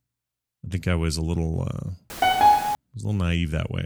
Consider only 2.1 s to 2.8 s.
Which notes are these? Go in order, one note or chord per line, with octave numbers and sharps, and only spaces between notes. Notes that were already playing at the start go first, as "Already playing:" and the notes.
F#5
G#5